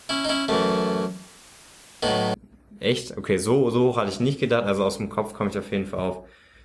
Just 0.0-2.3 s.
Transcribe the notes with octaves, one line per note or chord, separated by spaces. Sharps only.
C#4 E4
D#4
C#4 E4
F#2 E3 A3
A2 F#3 B3 D#4